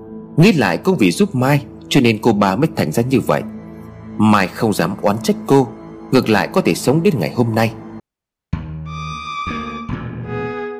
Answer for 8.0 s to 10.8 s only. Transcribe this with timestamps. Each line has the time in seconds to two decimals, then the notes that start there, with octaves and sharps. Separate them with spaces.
8.53 D#2
8.89 D6 D#6
9.47 D2 A#3
9.89 E1 D2 A#2
10.23 B3 G#4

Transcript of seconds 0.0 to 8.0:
Nghĩ lại cũng vì giúp Mai, Cho nên cô ba mới thành ra như vậy. Mai không dám oán trách cô, Ngược lại có thể sống đến ngày hôm nay.